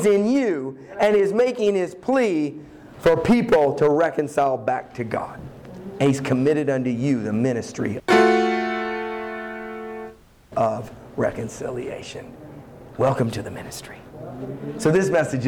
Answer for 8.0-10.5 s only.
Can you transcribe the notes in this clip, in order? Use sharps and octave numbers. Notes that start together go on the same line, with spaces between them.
A3 F4 F#4